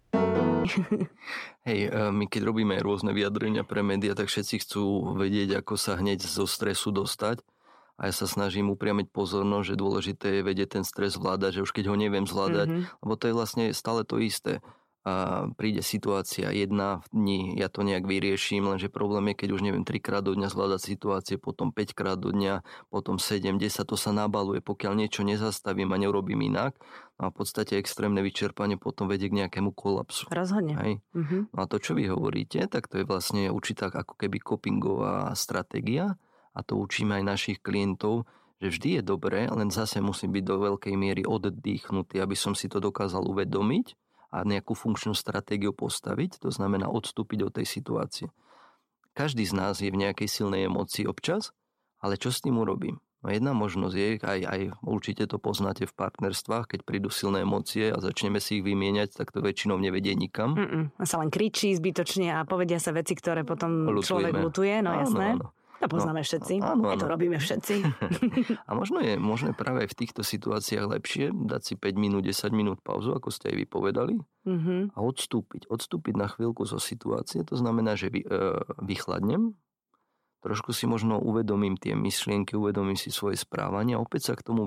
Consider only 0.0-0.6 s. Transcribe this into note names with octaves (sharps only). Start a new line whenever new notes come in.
F#2 A3
E3 B3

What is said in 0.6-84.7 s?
Hej, hej, e, my keď robíme rôzne vyjadrenia pre médiá, tak všetci chcú vedieť, ako sa hneď zo stresu dostať a ja sa snažím upriamiť pozornosť, že dôležité je vedieť ten stres zvládať, že už keď ho neviem zvládať, mm-hmm. lebo to je vlastne stále to isté. A príde situácia jedna v dni, ja to nejak vyrieším, lenže problém je, keď už neviem trikrát do dňa zvládať situácie, potom 5 krát do dňa, potom 7, 10, to sa nabaluje, pokiaľ niečo nezastavím a neurobím inak. No a v podstate extrémne vyčerpanie potom vedie k nejakému kolapsu. Rozhodne. Hej? Mm-hmm. No a to, čo vy hovoríte, tak to je vlastne určitá ako keby copingová stratégia, a to učíme aj našich klientov, že vždy je dobré, len zase musím byť do veľkej miery oddýchnutý, aby som si to dokázal uvedomiť a nejakú funkčnú stratégiu postaviť, to znamená odstúpiť od tej situácie. Každý z nás je v nejakej silnej emocii občas, ale čo s tým urobím? No jedna možnosť je, aj, aj určite to poznáte v partnerstvách, keď prídu silné emócie a začneme si ich vymieňať, tak to väčšinou nevedie nikam. Mm-mm. A sa len kričí zbytočne a povedia sa veci, ktoré potom Lutujeme. človek lutuje, no áno, jasné. Áno. To poznáme no, všetci. Áno, áno. to robíme všetci. a možno je možné práve v týchto situáciách lepšie dať si 5 minút, 10 minút pauzu, ako ste aj vypovedali, mm-hmm. a odstúpiť. Odstúpiť na chvíľku zo situácie. To znamená, že vy, e, vychladnem, trošku si možno uvedomím tie myšlienky, uvedomím si svoje správanie a opäť sa k tomu